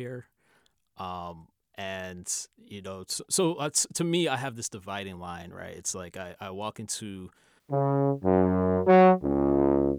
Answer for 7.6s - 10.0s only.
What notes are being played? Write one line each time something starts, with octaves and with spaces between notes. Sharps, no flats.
C#3
F#2
F#3
C#2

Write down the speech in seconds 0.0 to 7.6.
here. Um, and you know, so, so uh, to me, I have this dividing line, right? It's like I, I walk into